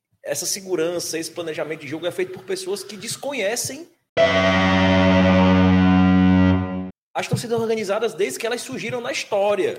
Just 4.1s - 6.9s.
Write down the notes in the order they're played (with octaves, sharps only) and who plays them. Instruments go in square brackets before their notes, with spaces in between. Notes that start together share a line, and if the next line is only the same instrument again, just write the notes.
[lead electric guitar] F#2 E5